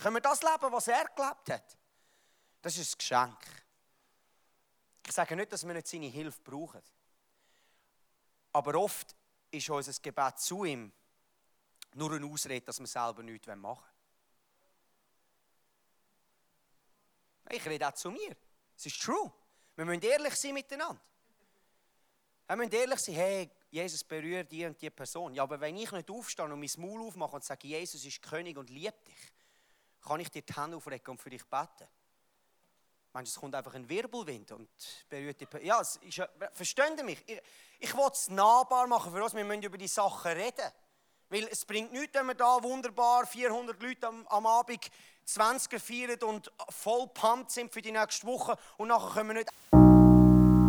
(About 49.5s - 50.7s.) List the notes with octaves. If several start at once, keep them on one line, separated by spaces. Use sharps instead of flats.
B1